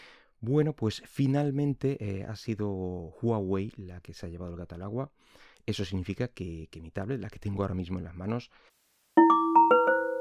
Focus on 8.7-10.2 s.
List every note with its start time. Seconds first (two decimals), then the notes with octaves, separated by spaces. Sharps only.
9.17 E4
9.30 D6
9.55 A#5
9.71 B4
9.87 C5